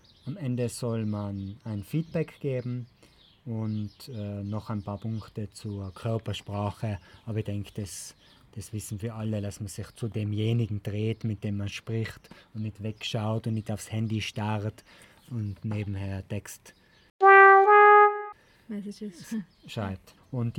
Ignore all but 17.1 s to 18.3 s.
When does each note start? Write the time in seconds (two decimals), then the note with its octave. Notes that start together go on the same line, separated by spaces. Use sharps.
17.22 G4
17.66 G#4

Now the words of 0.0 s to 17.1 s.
Am Ende soll man ein Feedback geben und äh, noch ein paar Punkte zur Körpersprache. Aber ich denke, das, das wissen wir alle, dass man sich zu demjenigen dreht, mit dem man spricht und nicht wegschaut und nicht aufs Handy starrt und nebenher Text